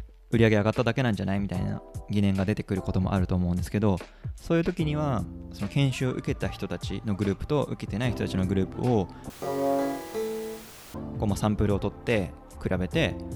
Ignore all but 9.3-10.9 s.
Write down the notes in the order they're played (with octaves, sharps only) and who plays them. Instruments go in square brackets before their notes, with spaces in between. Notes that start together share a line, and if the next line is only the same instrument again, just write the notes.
[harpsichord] F#2 [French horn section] C#3
[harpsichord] E3
A3